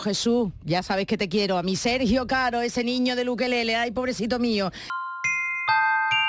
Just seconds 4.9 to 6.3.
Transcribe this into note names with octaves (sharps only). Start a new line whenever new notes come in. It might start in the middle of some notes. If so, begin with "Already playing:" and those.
Already playing: C6 F6
C7 D#7
A5 D#6 G6
D7 F7